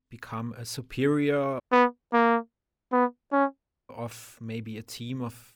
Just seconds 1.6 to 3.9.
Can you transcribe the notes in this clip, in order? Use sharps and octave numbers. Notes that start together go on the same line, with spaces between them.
B3
A#3
B3
C#4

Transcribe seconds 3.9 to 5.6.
of maybe a team of